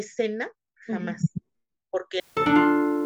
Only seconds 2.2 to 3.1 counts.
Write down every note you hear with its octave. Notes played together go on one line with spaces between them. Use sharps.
A4
D4
F4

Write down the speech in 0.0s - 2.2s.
escena, jamás, porque